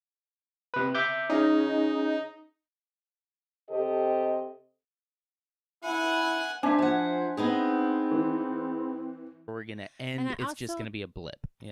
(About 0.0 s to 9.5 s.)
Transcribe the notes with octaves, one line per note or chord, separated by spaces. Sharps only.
C3 B4
E5 D6 G6
C#4 D#4 G#4
C3 G4 A4 C5 D#5
E4 F#5 G#5
D4 C5 E5 G#5
F3 F#5
B3 C4 D#4 G#4
E3